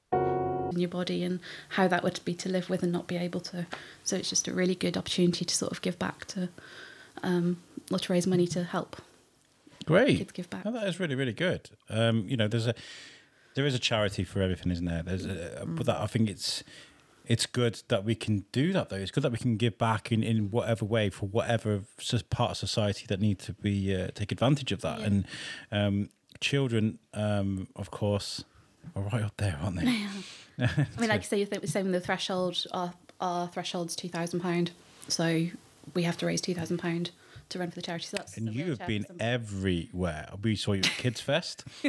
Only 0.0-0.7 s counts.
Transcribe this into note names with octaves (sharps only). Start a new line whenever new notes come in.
F#1 F2 C#3 F3 F#4 A#4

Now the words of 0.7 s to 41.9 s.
in your body, and how that would be to live with and not be able to. So it's just a really good opportunity to sort of give back to, um, or to raise money to help. Great. Kids give back. Oh, that is really, really good. Um, you know, there's a there is a charity for everything, isn't there? There's a, but that I think it's it's good that we can do that though. It's good that we can give back in, in whatever way for whatever part of society that need to be uh, take advantage of that. Yeah. And um, children, um, of course, are right up there, aren't they? I mean, like you say, you think the same the threshold. Our, our threshold's two thousand pound, so we have to raise two thousand pound to run for the charity. So that's And you have been everywhere. We saw you at Kids Fest.